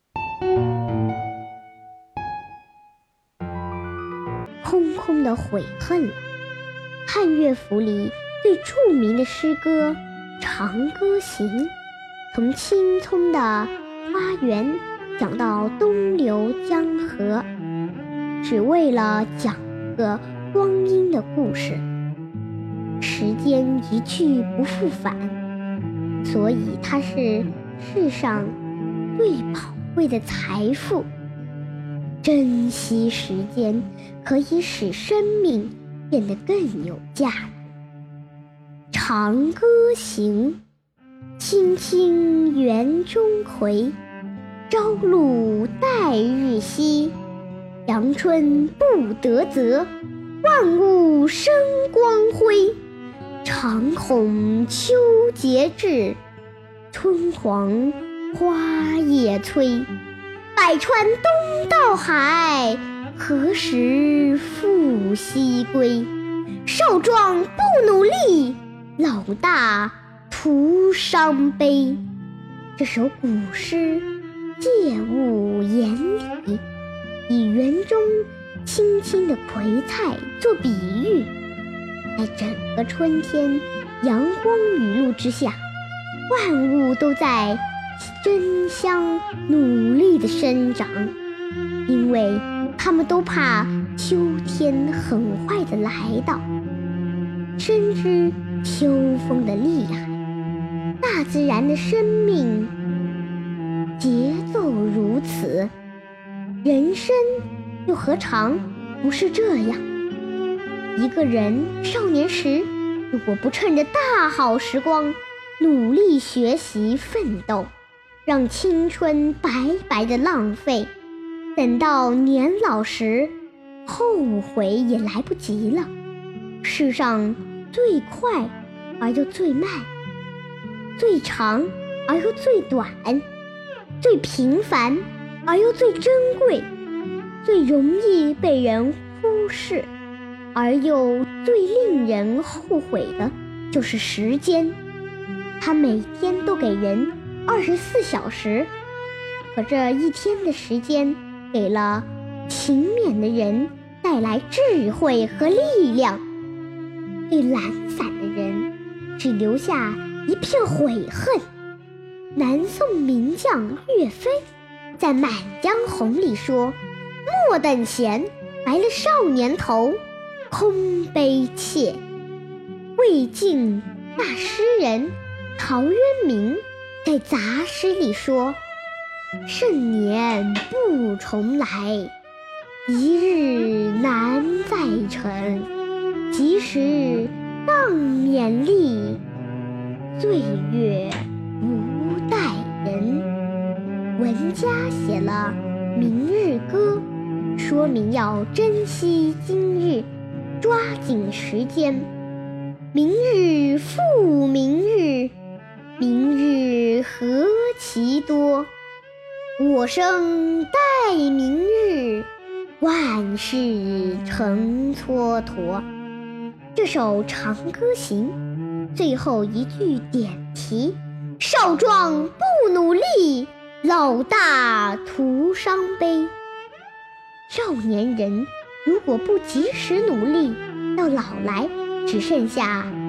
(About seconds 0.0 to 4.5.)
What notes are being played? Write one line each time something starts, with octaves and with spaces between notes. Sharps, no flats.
A5
F#4
A#2
A2
F#5
G#5
F2
B5
D6
F#6
D#6
B4
A#1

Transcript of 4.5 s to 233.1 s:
空空的悔恨了。汉乐府里最著名的诗歌《长歌行》，从青葱的花园讲到东流江河，只为了讲个光阴的故事。时间一去不复返，所以它是世上最宝贵的财富。珍惜时间，可以使生命。变得更有价值。《长歌行》：青青园中葵，朝露待日晞。阳春布德泽，万物生光辉。常恐秋节至，春黄花叶衰。百川东到海。何时复西归？少壮不努力，老大徒伤悲。这首古诗借物言理，以园中青青的葵菜做比喻，在整个春天阳光雨露之下，万物都在争相努力地生长，因为。他们都怕秋天很快的来到，深知秋风的厉害。大自然的生命节奏如此，人生又何尝不是这样？一个人少年时如果不趁着大好时光努力学习奋斗，让青春白白的浪费。等到年老时，后悔也来不及了。世上最快而又最慢，最长而又最短，最平凡而又最珍贵，最容易被人忽视而又最令人后悔的，就是时间。它每天都给人二十四小时，可这一天的时间。给了勤勉的人带来智慧和力量，给懒散的人只留下一片悔恨。南宋名将岳飞在《满江红》里说：“莫等闲，白了少年头，空悲切。”魏晋大诗人陶渊明在《杂诗》里说。盛年不重来，一日难再晨。及时当勉励，岁月不待人。文家写了《明日歌》，说明要珍惜今日，抓紧时间。明日复明日，明日何其多。我生待明日，万事成蹉跎。这首《长歌行》最后一句点题：少壮不努力，老大徒伤悲。少年人如果不及时努力，到老来只剩下